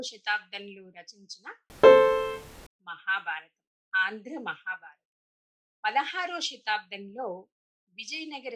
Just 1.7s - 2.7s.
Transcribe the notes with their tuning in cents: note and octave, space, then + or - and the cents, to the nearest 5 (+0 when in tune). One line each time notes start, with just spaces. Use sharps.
A4 +0 C5 +0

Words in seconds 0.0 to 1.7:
శతాబ్దంలో రచించిన